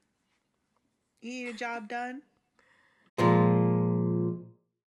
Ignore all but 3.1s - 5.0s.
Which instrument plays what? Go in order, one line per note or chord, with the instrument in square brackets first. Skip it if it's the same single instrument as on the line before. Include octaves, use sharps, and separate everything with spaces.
[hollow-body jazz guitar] A#2 F3 G#3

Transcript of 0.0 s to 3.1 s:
You need a job done.